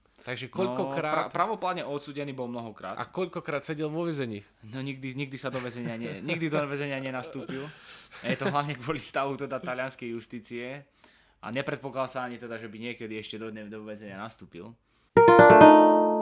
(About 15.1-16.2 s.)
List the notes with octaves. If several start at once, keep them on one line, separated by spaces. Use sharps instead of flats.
A#4
F4
D4
A3
D#4